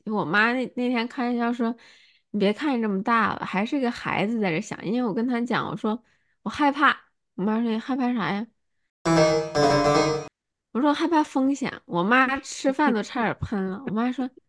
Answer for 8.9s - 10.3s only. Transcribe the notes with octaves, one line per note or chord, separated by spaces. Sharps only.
E3
D#3
D3
C#3
D3
D3
D#3